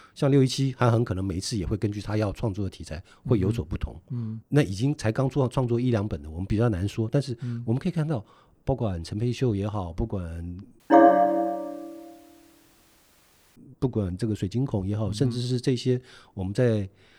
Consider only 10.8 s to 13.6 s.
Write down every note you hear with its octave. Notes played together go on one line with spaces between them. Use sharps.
D4 E4 C#5 D5 F5 D6